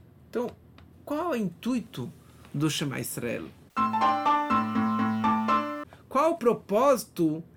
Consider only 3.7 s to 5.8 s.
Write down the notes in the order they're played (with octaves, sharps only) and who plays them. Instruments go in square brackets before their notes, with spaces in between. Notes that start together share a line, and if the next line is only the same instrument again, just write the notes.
[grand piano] A2 C6 E6
A5
D4 G5 C6
D4 A5 D6
A2 C6 E6
A2
A2
A2 A5 D6
D4 C6 E6